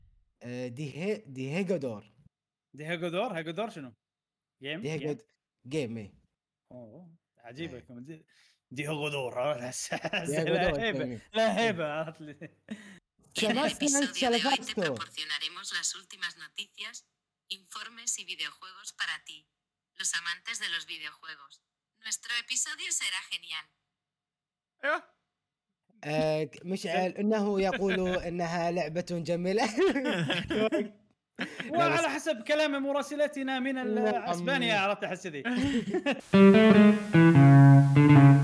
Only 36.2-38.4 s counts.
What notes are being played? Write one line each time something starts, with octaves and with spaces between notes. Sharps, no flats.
G3
A3
G3
G#3
E3
C#3
D3
D3
C#3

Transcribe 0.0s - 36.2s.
آه de هي de jugador دي هيجودور هيجودور شنو؟ جيم؟ دي؟ هيجود جيم إيه. أوه عجيبة لكم دي دي هيجودور لا هيبة. لا هيبة En el episodio de hoy te proporcionaremos las últimas noticias, informes y videojuegos para ti, los amantes de los videojuegos. Nuestro episodio será genial. أيوه آه مشعل انه يقول انها لعبه جميله وعلى حسب كلام مراسلتنا من ال- نعم. اسبانيا عرفت احس ذي.